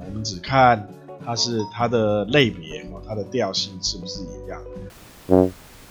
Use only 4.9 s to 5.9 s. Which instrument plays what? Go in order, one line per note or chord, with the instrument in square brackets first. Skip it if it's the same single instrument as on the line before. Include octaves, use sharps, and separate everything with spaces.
[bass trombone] F#2